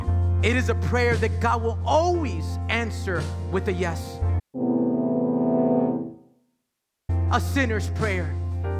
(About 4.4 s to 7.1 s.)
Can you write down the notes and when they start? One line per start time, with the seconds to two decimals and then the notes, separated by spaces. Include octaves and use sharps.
4.56 E2 A2 C3 E3 B3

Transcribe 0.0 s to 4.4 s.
It is a prayer that God will always answer with a yes,